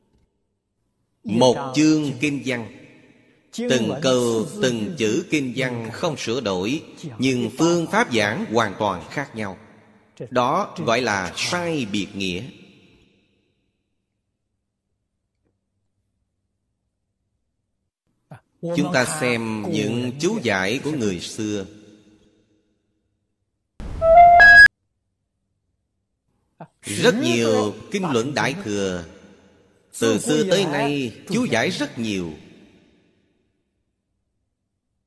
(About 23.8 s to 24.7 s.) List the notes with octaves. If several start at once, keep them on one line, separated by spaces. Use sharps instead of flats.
E5
F5
G#6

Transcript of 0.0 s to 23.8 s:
một chương kinh văn. Từng câu, từng chữ kinh văn không sửa đổi, nhưng phương pháp giảng hoàn toàn khác nhau. Đó gọi là sai biệt nghĩa. Chúng ta xem những chú giải của người xưa.